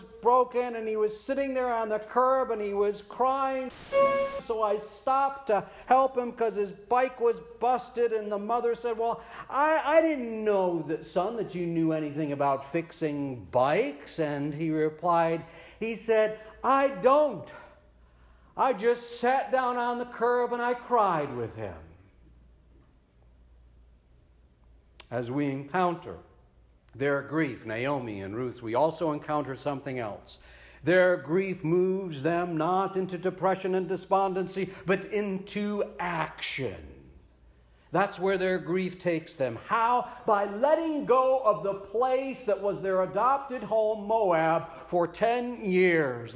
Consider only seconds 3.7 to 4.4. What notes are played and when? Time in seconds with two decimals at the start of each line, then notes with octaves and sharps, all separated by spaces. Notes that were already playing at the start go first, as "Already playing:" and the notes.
3.92 C#5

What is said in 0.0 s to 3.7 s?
broken, and he was sitting there on the curb and he was crying.